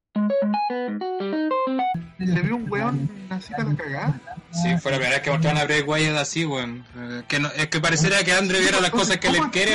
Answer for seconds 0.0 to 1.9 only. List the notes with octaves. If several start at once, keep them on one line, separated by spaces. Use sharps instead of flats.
G#3
C#5
G#3
G#5
B3
G#2
F#4
G3
D#4
C5
C4
F#5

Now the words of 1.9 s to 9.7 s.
Se vio un weón así para cagar. Sí, fue la primera vez que mostraron a Bray Wyatt así, weón. Eh, que no, es que pareciera que Andre viera las cosas que le ¿Cómo- quiere